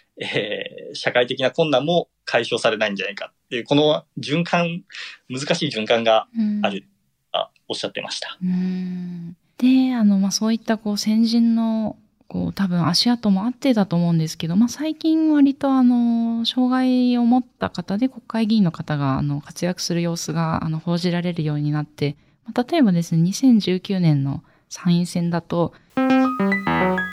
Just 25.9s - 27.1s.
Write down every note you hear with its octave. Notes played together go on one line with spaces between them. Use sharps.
C4
C4
D#6
G3
B6
E2
F#3
G#6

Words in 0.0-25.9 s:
えー、社会的な困難も解消されないんじゃないかっていう、この循環、難しい循環がある、うん、あおっしゃってました。うんで、あの、まあ、そういったこう先人の こう多分足跡もあってだと思うんですけど、まあ、最近割とあの、障害を持った方で国会議員の方があの活躍する様子があの報じられるようになって、まあ、例えばですね、2019年の参院選だと、